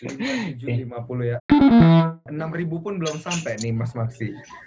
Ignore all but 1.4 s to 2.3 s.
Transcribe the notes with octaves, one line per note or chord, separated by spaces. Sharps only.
D4
C#4
A#3
E3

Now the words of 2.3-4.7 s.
6000 pun belum sampai nih Mas Maksi.